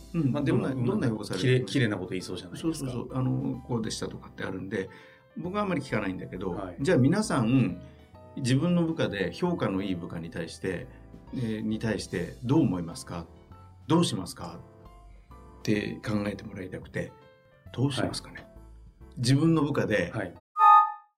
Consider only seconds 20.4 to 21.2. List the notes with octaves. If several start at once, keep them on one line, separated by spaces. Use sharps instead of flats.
G#5 A5 D#6